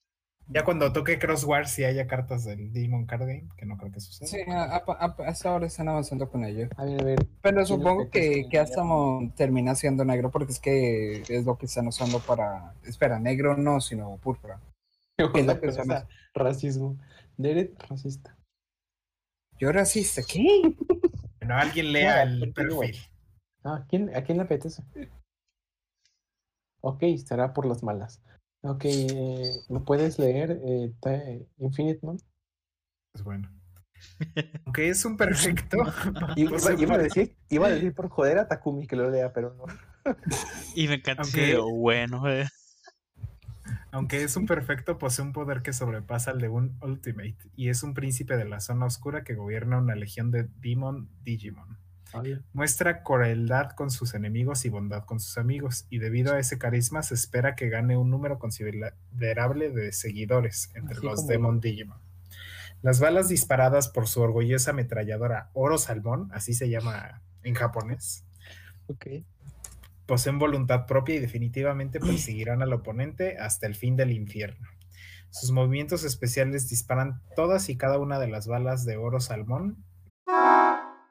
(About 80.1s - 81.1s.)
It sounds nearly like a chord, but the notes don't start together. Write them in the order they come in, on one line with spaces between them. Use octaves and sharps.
F#4 E4 C#4 C4 D#4